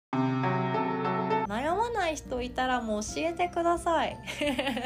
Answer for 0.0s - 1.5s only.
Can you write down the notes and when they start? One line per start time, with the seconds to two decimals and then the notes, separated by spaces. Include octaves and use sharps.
0.13 C3
0.43 F#3
0.74 C3 A4
1.05 F#3 A4
1.30 A4